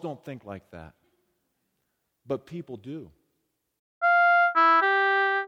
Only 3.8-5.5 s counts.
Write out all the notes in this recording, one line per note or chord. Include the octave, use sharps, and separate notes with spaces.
F5
E4
G4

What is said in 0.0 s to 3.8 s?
don't think like that but people do.